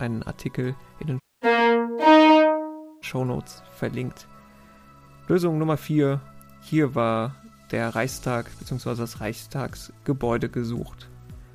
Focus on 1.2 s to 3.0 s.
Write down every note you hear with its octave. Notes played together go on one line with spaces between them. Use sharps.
A#3
D#4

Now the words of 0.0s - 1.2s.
einen Artikel in den